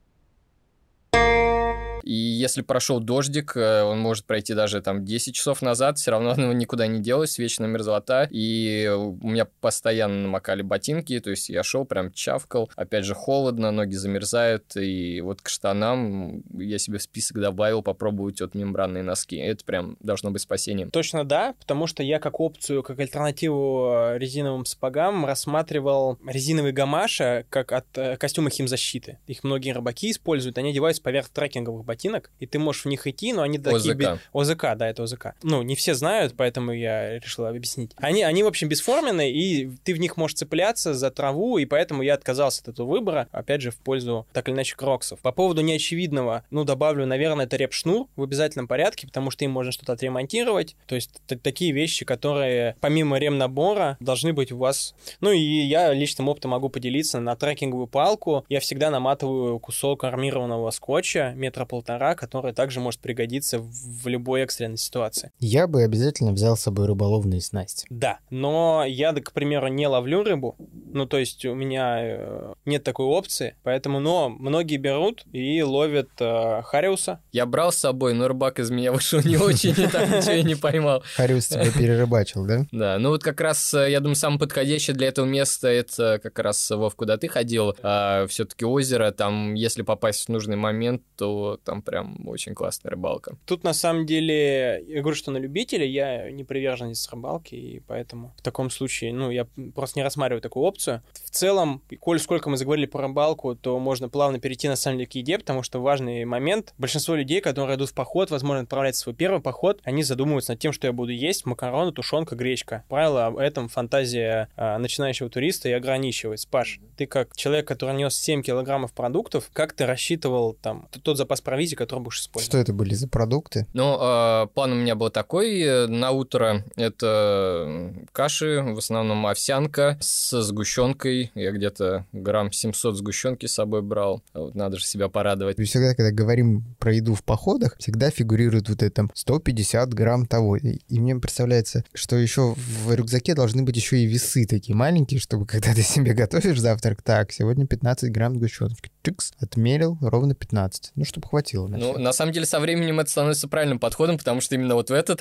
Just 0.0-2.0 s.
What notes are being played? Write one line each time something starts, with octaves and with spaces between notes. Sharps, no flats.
G#1 A#3